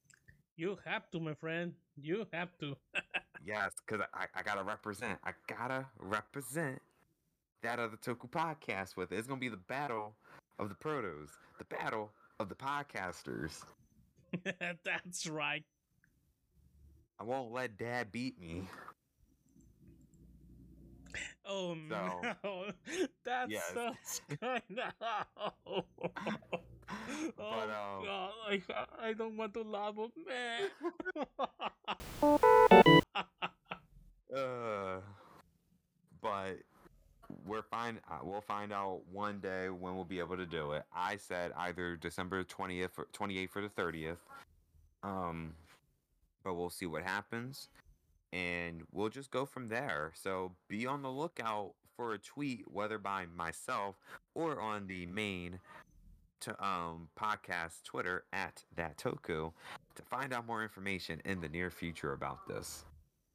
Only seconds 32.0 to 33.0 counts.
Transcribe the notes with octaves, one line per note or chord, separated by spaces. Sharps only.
D4
A4 B4
F#3 G3 A#3 A4 F#5 A5
D3 E3 B5